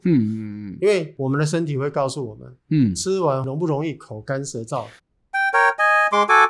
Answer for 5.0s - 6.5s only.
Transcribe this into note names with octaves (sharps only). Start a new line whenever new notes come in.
G5
A#4 C#5 G5
D#5 G#5
G#3 C6 D6
F#4 A4 G#5 D6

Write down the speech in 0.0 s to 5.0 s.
嗯嗯嗯。因为我们的身体会告诉我们，嗯，吃完容不容易口干舌燥